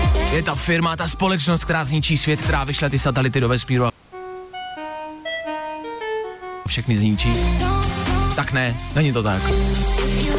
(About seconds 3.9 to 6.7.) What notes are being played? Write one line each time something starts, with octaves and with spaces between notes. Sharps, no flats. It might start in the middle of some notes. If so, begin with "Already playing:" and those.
F#4
F#5
D#4
E5
D#4
A#4
A4
F#4
F#4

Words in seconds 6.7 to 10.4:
všechny zničí. Tak ne, není to tak.